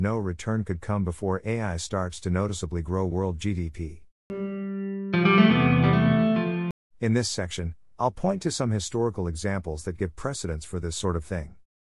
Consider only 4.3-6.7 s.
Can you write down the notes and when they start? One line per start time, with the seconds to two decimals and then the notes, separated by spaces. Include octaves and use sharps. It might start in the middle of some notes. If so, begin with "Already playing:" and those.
Already playing: G3
5.14 F3
5.25 G3
5.38 A3
5.49 E2 C3 E3 B3
5.84 G3
5.93 A3
6.36 F3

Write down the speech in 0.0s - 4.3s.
no return could come before AI starts to noticeably grow world GDP.